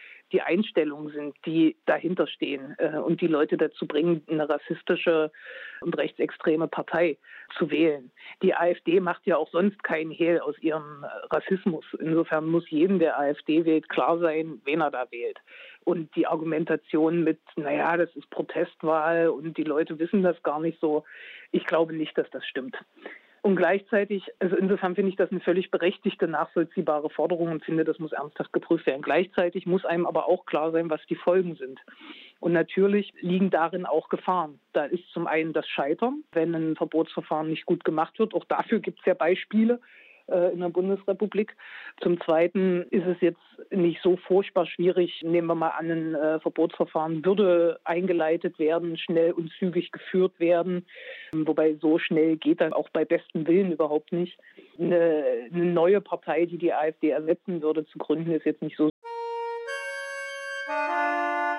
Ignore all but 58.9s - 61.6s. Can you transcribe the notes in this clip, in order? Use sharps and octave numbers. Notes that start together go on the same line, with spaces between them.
A#4
C#5 G6
D4 D#5
D4 F4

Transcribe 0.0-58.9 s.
die Einstellungen sind, die dahinter stehen äh, und die Leute dazu bringen, eine rassistische und rechtsextreme Partei zu wählen. Die AfD macht ja auch sonst keinen Hehl aus ihrem Rassismus. Insofern muss jedem, der AfD wählt, klar sein, wen er da wählt. Und die Argumentation mit, naja, das ist Protestwahl und die Leute wissen das gar nicht so, ich glaube nicht, dass das stimmt. Und gleichzeitig, also insofern finde ich das eine völlig berechtigte, nachvollziehbare Forderung und finde, das muss ernsthaft geprüft werden. Gleichzeitig muss einem aber auch klar sein, was die Folgen sind. Und natürlich liegen darin auch Gefahren. Da ist zum einen das Scheitern, wenn ein Verbotsverfahren nicht gut gemacht wird. Auch dafür gibt es ja Beispiele in der Bundesrepublik. Zum Zweiten ist es jetzt nicht so furchtbar schwierig. Nehmen wir mal an, ein äh, Verbotsverfahren würde eingeleitet werden, schnell und zügig geführt werden. Wobei so schnell geht das auch bei bestem Willen überhaupt nicht. Eine, eine neue Partei, die die AfD ersetzen würde, zu gründen, ist jetzt nicht so